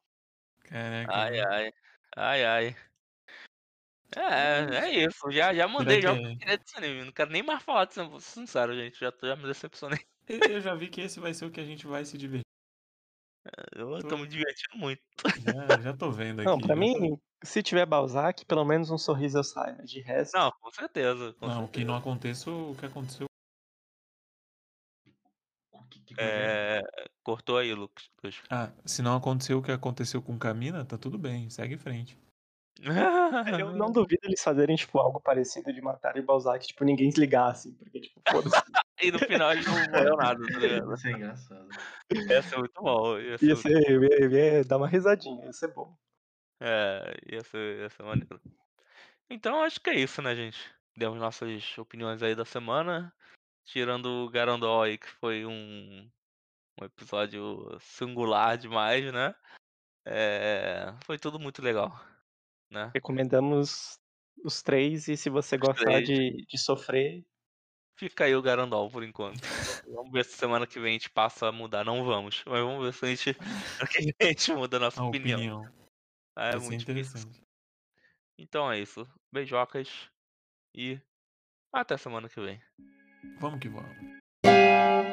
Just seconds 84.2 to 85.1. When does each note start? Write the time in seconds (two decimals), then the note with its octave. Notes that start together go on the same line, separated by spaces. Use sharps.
84.44 G3 G4 F5 G#5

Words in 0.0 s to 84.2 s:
Caraca. Ai, ai. Ai, ai. É, é isso. Já, já mandei já que é? que anime. Não quero nem mais falar disso, vou ser sincero, gente. Já, tô- já me decepcionei. Eu eu já vi que esse vai ser o que a gente vai se divertir. Eu tô me divertindo muito. Já, já tô vendo aqui. Não, pra mim, se tiver Balzac, pelo menos um sorriso eu saio. De resto, Não, com certeza. Com Não, que certeza. não aconteça o que aconteceu. Que- que- É, cortou aí, Lucas. Ah, se não aconteceu o que aconteceu com Camina, tá tudo bem, segue em frente. eu não duvido eles fazerem, tipo, algo parecido de matar o Balzac, tipo, ninguém se ligar, assim, porque, tipo, foda-se. E no final ele não morreu nada, tá ligado? Isso é engraçado. Ia ser muito bom. Ia ser, Ia ser, ia, ia dar uma risadinha, ia ser bom. É, ia ser, ia ser maneiro. Então acho que é isso, né, gente? Demos nossas opiniões aí da semana. Tirando o Garandol aí, que foi um, um episódio singular demais, né? É, foi tudo muito legal. Né? Recomendamos os três, e se você gostar três. de, de sofrer, Fica aí o Garandol por enquanto. vamos ver se semana que vem a gente passa a mudar. Não vamos, mas vamos ver se a gente, se a gente muda a nossa A opinião. opinião. É Vai ser muito interessante. Então é isso. Beijocas e até semana que vem. Vamos que vamos.